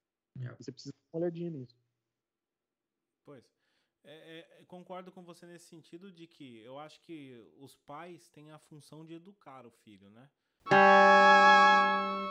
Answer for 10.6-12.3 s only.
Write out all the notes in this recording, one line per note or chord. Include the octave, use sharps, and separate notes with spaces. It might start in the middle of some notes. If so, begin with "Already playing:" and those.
G3 G#5 C#6 E6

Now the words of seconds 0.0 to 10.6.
É. Você precisa dar uma olhadinha nisso. Pois. É, é, concordo com você nesse sentido de que eu acho que os pais têm a função de educar o filho, né?